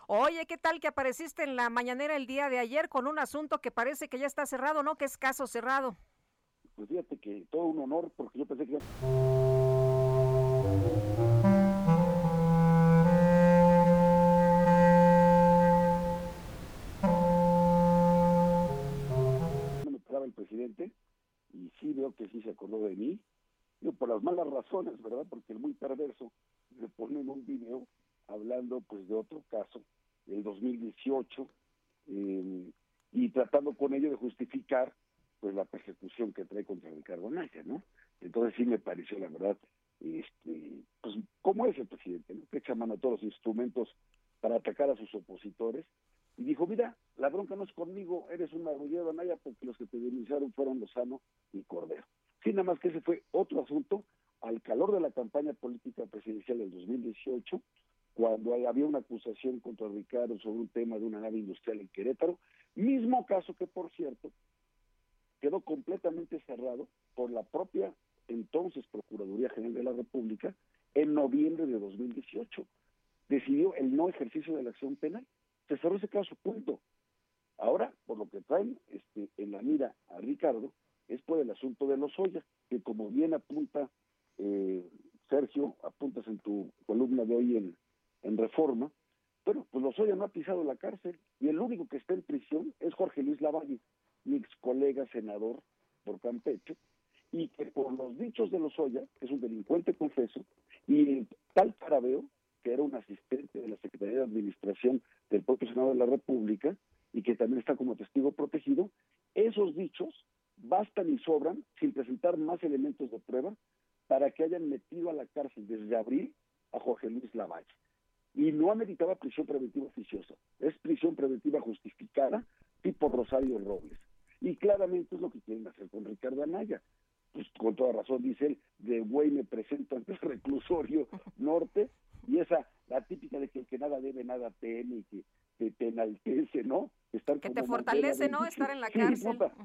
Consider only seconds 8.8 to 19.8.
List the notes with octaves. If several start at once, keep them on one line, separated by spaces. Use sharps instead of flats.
C3
G2
A#2
G#2
A#2
G3
E3
F3
E3
F3
F3
F3
G3
F3
C#3
C3
E3
C#3